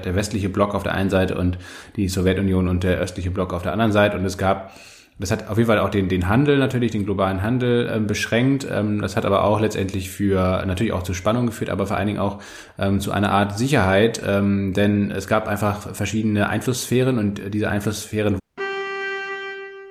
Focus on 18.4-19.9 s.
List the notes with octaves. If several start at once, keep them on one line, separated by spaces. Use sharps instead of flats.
G4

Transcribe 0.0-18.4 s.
der westliche Block auf der einen Seite und die Sowjetunion und der östliche Block auf der anderen Seite. Und es gab das hat auf jeden Fall auch den, den Handel natürlich, den globalen Handel ähm, beschränkt. Ähm, das hat aber auch letztendlich für natürlich auch zu Spannung geführt, aber vor allen Dingen auch ähm, zu einer Art Sicherheit, ähm, denn es gab einfach verschiedene Einflusssphären und diese Einflusssphären